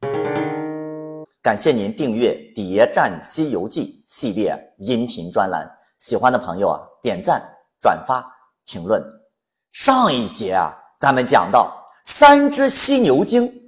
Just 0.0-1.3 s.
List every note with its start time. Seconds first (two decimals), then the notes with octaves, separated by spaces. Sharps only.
0.03 C#3
0.14 D#3
0.25 D3
0.35 D#3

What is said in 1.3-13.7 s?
感谢您订阅《谍战西游记》系列音频专栏。喜欢的朋友啊，点赞、转发、评论。上一节啊，咱们讲到三只犀牛精